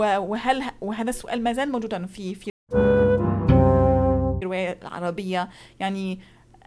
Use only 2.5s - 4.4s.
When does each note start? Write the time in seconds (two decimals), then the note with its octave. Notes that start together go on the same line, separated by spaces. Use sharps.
2.72 C#2 G2 A#2 B4
3.18 G2 A#2 E3 F4
3.48 C2 F#2 C3 F#3 C4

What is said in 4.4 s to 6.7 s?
الرواية العربية يعني